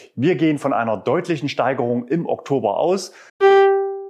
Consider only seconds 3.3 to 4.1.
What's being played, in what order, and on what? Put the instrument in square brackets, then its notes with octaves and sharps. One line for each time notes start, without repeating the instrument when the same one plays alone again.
[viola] G4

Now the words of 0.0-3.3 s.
Wir gehen von einer deutlichen Steigerung im Oktober aus.